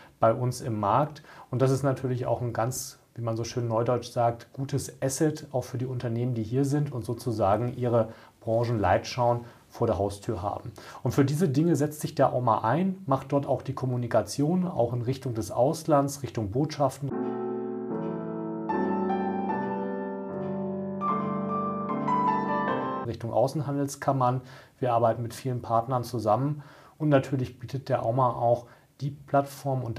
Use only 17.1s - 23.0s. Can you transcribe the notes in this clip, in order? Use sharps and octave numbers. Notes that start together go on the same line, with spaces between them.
B2 A3 C4
F#2 E3 A3
G2 F#3 A3 C4 A5
G5
C3 G3 B3 A5
G2 D3 F#3
D6
G2 D3 A3 C6
D6
G2 D3 A3 C4 C6
B5
A5
D5
C3 G3 C4 C5